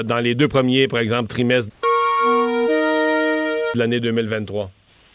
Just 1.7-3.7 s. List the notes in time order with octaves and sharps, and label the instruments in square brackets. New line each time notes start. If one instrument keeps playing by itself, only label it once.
[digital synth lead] A#4 [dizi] C#6
[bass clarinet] B3
[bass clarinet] D#4 [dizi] D#5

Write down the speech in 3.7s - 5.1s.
de l'année 2023?